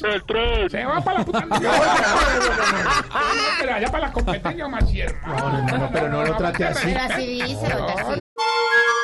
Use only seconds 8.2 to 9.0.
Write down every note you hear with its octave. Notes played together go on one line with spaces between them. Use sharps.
A#4 A5 C6 C#6
G#6
D6